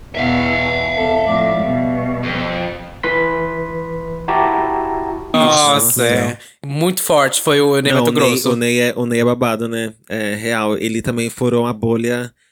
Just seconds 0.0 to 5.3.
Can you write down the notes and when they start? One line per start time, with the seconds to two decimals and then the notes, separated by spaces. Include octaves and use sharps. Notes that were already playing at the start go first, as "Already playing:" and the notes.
0.15 E2 B2 E3 E5 F5
0.94 E2 C3 A4
1.25 F2 A2 D5
1.58 B2 G3
2.23 F2
3.03 E3 B4 C6 B6
4.28 E4 F#4 G4 A5 A#5